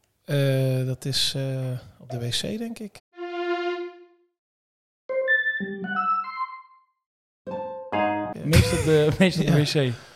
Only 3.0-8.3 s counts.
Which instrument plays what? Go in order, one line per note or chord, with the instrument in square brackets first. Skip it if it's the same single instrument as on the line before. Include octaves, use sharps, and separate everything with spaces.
[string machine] F4
[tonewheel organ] C5
A6
G3
F#5
E6
C6
[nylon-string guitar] C5 A5
[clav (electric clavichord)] G#2 G#4 F5 [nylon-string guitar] D#4 C#5 D#5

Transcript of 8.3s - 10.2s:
Eh, Meest op de, meest op de Ja. wc.